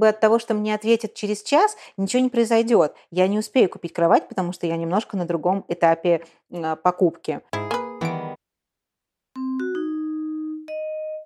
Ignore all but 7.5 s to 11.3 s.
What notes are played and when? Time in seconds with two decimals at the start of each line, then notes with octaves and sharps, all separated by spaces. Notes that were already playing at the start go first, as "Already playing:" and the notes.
7.53 G#2 E4 G#4
7.71 A#3 B4 G#5
8.01 D#3 E3 G3 B3 D7
9.36 C4
9.60 F#4
9.75 D#4
10.68 D#5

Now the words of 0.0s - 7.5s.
бы от того, что мне ответят через час, ничего не произойдет. Я не успею купить кровать, потому что я немножко на другом этапе покупки.